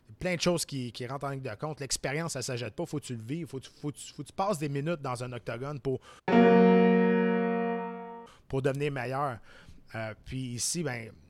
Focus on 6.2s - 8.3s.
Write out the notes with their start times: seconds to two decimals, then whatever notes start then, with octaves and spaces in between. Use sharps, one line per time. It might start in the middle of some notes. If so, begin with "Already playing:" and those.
6.28 F#3 A#3